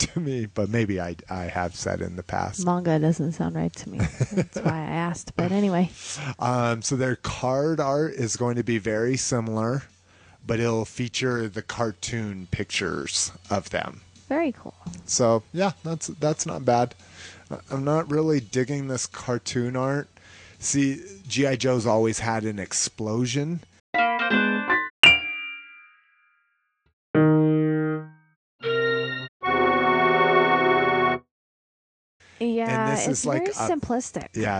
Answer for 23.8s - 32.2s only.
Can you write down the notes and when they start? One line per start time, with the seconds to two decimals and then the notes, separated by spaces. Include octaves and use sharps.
23.94 A#3 F5 B5
24.19 A#3 C5
24.30 G#3 B3 D4 C5 F#6
24.68 C6 A6 B6
25.03 D7 F7
27.15 D#3
28.64 C3 A#4 F6 A#6
29.43 E2 C3 F#4 C#6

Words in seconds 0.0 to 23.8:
to me. But maybe I I have said in the past. Manga doesn't sound right to me. That's why I asked. But anyway, Um, so their card art is going to be very similar, but it'll feature the cartoon pictures of them. Very cool. So yeah, that's that's not bad. I'm not really digging this cartoon art. See, GI Joe's always had an explosion.